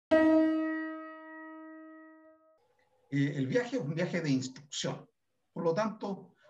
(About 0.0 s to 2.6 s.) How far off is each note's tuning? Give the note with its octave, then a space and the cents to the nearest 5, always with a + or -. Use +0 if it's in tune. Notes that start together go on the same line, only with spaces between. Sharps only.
D#4 +30